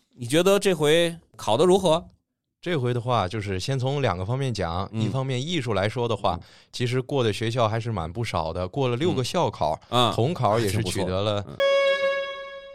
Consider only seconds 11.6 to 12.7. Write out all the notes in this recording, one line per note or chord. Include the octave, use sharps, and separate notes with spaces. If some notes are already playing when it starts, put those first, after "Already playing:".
Already playing: C#5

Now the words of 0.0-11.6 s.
你觉得这回考的如何？这回的话，就是先从两个方面讲。一方面艺术来说的话，其实过的学校还是蛮不少的，过了六个校考，统考也是取得了